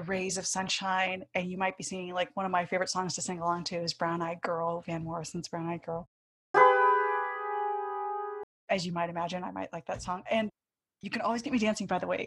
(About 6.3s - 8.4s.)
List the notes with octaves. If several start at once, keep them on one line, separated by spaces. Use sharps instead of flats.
G4 G#4 B4